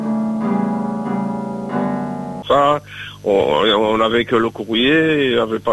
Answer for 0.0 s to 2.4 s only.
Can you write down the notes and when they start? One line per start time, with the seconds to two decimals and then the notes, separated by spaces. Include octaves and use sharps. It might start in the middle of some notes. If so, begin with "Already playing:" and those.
Already playing: F#2 C#3 E3 A3 D4
0.40 E2 C#3 E3 G3 B3
1.05 C#3 G3 B3 F#4
1.69 F#2 D3 G3 B3 F#4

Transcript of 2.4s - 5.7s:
ça. On, on avait que le courrier, il n'y avait pas